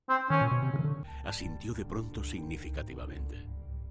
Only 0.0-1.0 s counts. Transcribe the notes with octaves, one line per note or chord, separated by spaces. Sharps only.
C4
D#3 C#4
A#2
B2
C3
C#3
D#3
D3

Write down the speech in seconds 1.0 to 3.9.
asintió de pronto significativamente.